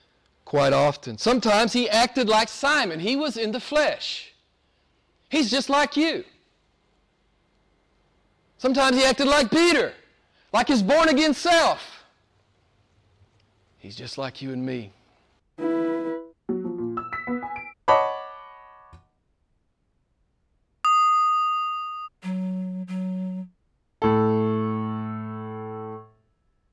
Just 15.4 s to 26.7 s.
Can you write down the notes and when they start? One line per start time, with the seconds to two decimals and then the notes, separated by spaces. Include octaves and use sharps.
15.59 E4 B4
16.49 F#3
16.64 F3
16.78 A#2
16.97 E6
17.13 B6
17.27 B3
17.43 G#5
17.56 D7
17.88 C#5 D#5 F#5 A5 B5 D6
20.85 D#6
22.23 F#3
22.88 F#3
24.02 A2 A4